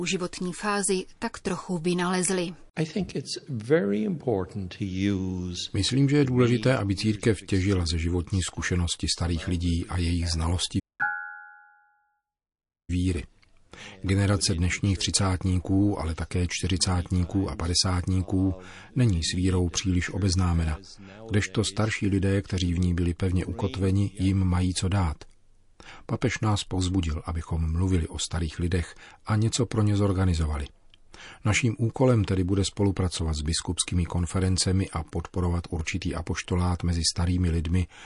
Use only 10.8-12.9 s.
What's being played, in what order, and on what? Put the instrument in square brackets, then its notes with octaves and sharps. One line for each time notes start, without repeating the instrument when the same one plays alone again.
[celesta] G#5 F6 F#6 G#6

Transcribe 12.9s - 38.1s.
víry. Generace dnešních třicátníků, ale také čtyřicátníků a padesátníků není s vírou příliš obeznámena, kdežto starší lidé, kteří v ní byli pevně ukotveni, jim mají co dát– Papež nás povzbudil, abychom mluvili o starých lidech a něco pro ně zorganizovali. Naším úkolem tedy bude spolupracovat s biskupskými konferencemi a podporovat určitý apoštolát mezi starými lidmi